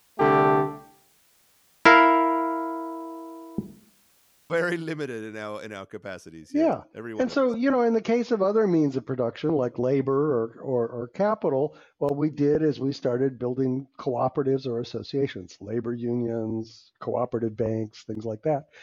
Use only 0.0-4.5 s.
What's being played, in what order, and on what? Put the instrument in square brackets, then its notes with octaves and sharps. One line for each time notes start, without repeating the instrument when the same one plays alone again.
[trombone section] C2 D3 A3 D4 G4 A4
[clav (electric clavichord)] E4 A#4 F5